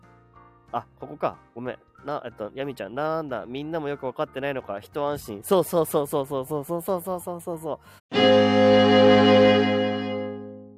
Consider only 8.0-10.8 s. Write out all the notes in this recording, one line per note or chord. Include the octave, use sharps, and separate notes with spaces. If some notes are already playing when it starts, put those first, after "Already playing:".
G#2 C4 G#4